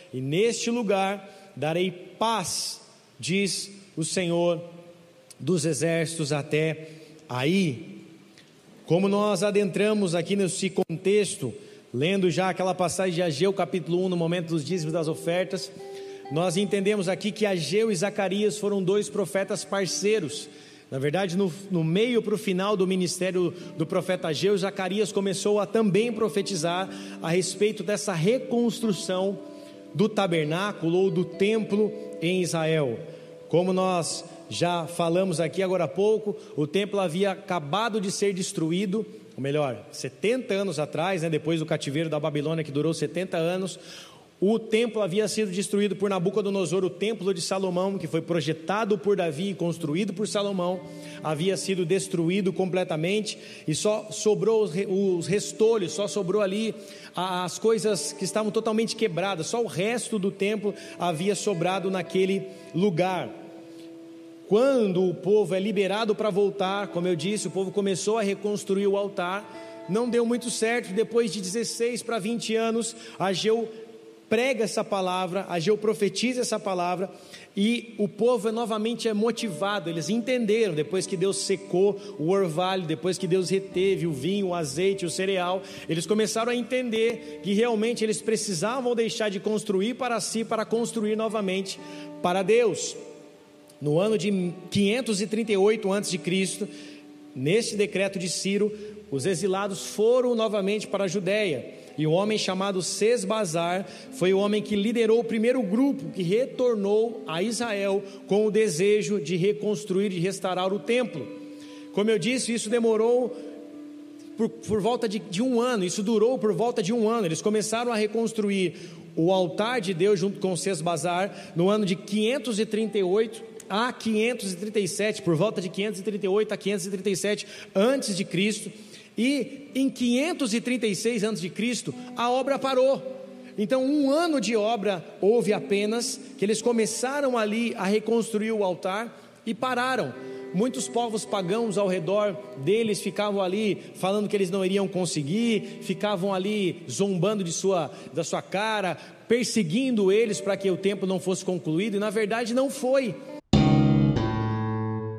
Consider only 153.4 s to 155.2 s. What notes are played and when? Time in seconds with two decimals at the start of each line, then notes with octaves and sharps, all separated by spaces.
153.53 C#2 D#3
154.16 A2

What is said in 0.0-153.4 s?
E neste lugar darei paz, diz o Senhor dos Exércitos, até aí. Como nós adentramos aqui nesse contexto, lendo já aquela passagem de Ageu, capítulo 1, no momento dos dízimos das ofertas nós entendemos aqui que Ageu e Zacarias foram dois profetas parceiros. Na verdade, no, no meio para o final do ministério do profeta Ageu, Zacarias começou a também profetizar a respeito dessa reconstrução do tabernáculo ou do templo em Israel. Como nós já falamos aqui agora há pouco, o templo havia acabado de ser destruído, ou melhor, 70 anos atrás, né, depois do cativeiro da Babilônia, que durou 70 anos, o templo havia sido destruído por Nabucodonosor, o templo de Salomão, que foi projetado por Davi e construído por Salomão, havia sido destruído completamente e só sobrou os restolhos, só sobrou ali as coisas que estavam totalmente quebradas, só o resto do templo havia sobrado naquele lugar. Quando o povo é liberado para voltar, como eu disse, o povo começou a reconstruir o altar, não deu muito certo, depois de 16 para 20 anos, Ageu prega essa palavra, Ageu profetiza essa palavra, e o povo é novamente é motivado, eles entenderam, depois que Deus secou o orvalho, depois que Deus reteve o vinho, o azeite, o cereal, eles começaram a entender que realmente eles precisavam deixar de construir para si, para construir novamente para Deus. No ano de 538 a.C., neste decreto de Ciro, os exilados foram novamente para a Judéia. E o homem chamado Sesbazar foi o homem que liderou o primeiro grupo que retornou a Israel com o desejo de reconstruir e restaurar o templo. Como eu disse, isso demorou por, por volta de, de um ano, isso durou por volta de um ano. Eles começaram a reconstruir o altar de Deus junto com Sesbazar no ano de 538 a 537, por volta de 538 a 537 antes de Cristo. E em 536 a.C., a obra parou. Então, um ano de obra houve apenas, que eles começaram ali a reconstruir o altar e pararam. Muitos povos pagãos ao redor deles ficavam ali falando que eles não iriam conseguir, ficavam ali zombando de sua, da sua cara, perseguindo eles para que o templo não fosse concluído, e na verdade não foi.